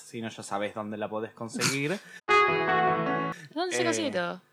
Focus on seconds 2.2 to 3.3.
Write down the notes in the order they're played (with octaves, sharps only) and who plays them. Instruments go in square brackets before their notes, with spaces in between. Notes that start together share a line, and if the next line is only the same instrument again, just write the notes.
[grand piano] F#4 [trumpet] G#4
[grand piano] E3
[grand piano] A3 [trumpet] F#4
[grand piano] E3
C#4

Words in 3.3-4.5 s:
¿Dónde se eh, consigue todo?